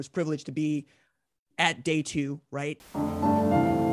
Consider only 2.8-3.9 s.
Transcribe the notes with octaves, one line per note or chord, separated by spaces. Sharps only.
F2 D3 A3
G2 D3 A3 D4 A5
D2 C3 E3 A3 C4 F5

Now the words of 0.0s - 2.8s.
was privileged to be at day two, right?